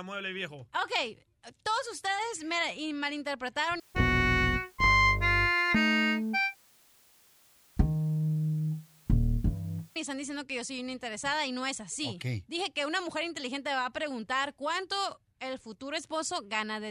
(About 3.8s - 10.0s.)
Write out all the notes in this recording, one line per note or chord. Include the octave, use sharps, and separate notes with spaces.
E1 A#1 B2 F#4
D1 G1 C6
F4
A3 D#4
G5
D#3
D#1
G2 E3